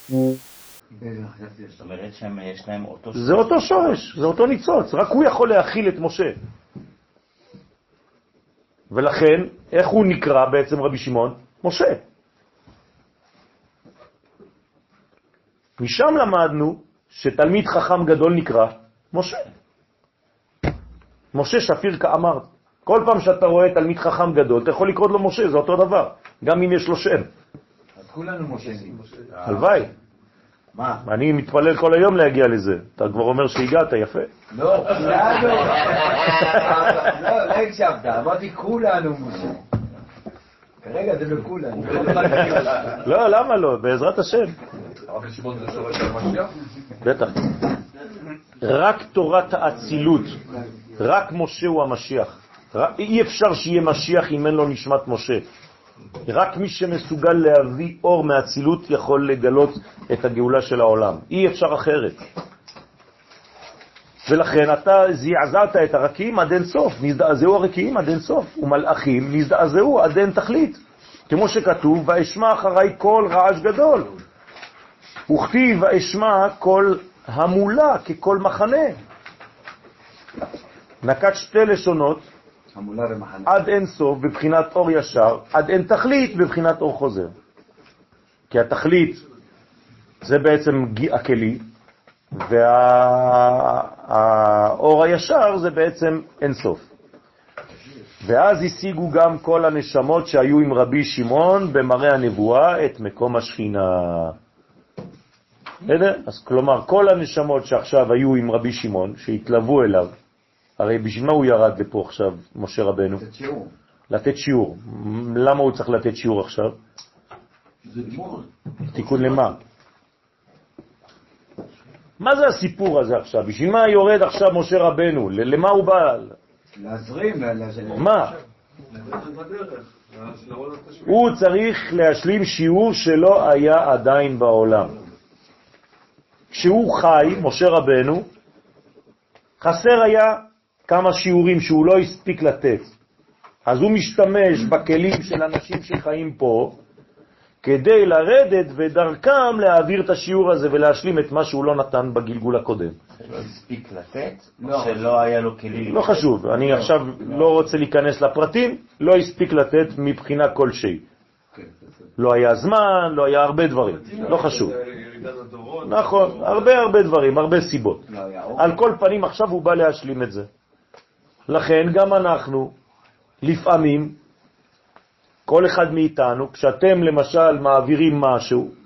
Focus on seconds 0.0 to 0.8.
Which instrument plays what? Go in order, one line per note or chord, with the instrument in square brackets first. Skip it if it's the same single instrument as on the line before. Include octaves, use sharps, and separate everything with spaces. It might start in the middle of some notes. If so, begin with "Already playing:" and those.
[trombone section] C3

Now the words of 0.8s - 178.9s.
זאת אומרת שיש להם אותו... זה אותו שורש, זה אותו ניצוץ, רק הוא יכול להכיל את משה. ולכן, איך הוא נקרא בעצם רבי שמעון? משה. משם למדנו שתלמיד חכם גדול נקרא משה. משה שפיר כאמרת. כל פעם שאתה רואה תלמיד חכם גדול, אתה יכול לקרוא לו משה, זה אותו דבר, גם אם יש לו שם. אז כולנו מושלים. הלוואי. מה? אני מתפלל כל היום להגיע לזה. אתה כבר אומר שהגעת, יפה. לא, כולנו. לא, לא הקשבת, אמרתי כולנו מושלים. כרגע זה בכולנו. לא, למה לא? בעזרת השם. בטח. רק תורת האצילות, רק משה הוא המשיח. אי אפשר שיהיה משיח אם אין לו נשמת משה. רק מי שמסוגל להביא אור מהאצילות יכול לגלות את הגאולה של העולם. אי אפשר אחרת. ולכן אתה זעזעת את הרקיעים עד אין סוף, נזדעזעו הרקיעים עד אין סוף, ומלאכים נזדעזעו עד אין תכלית. כמו שכתוב, ואשמע אחריי קול רעש גדול. וכתיב ואשמע קול המולה כקול מחנה. נקט שתי לשונות, עד אין סוף בבחינת אור ישר, עד אין תכלית בבחינת אור חוזר. כי התכלית זה בעצם הכלי, והאור הישר זה בעצם אין סוף. ואז השיגו גם כל הנשמות שהיו עם רבי שמעון במראה הנבואה את מקום השכינה. בסדר? אז כלומר, כל הנשמות שעכשיו היו עם רבי שמעון, שהתלוו אליו, הרי בשביל מה הוא ירד לפה עכשיו, משה רבנו? לתת שיעור. לתת שיעור. למה הוא צריך לתת שיעור עכשיו? זה ללמוד. תיקון למה? מה זה הסיפור הזה עכשיו? בשביל מה יורד עכשיו משה רבנו? למה הוא בא? להזרים. מה? הוא צריך להשלים שיעור שלא היה עדיין בעולם. כשהוא חי, משה רבנו, חסר היה כמה שיעורים שהוא לא הספיק לתת. אז הוא משתמש בכלים של אנשים שחיים פה, כדי לרדת ודרכם להעביר את השיעור הזה ולהשלים את מה שהוא לא נתן בגלגול הקודם. שלא הספיק לתת, לא. או שלא היה לו כלים. לא חשוב, אני עכשיו לא רוצה להיכנס לפרטים, לא הספיק לתת מבחינה כלשהי. לא היה זמן, לא היה הרבה דברים, לא חשוב. ירידת הדורות. נכון, הרבה הרבה דברים, הרבה סיבות. לא. על כל פנים עכשיו הוא בא להשלים את זה. לכן גם אנחנו, לפעמים, כל אחד מאיתנו, כשאתם למשל מעבירים משהו,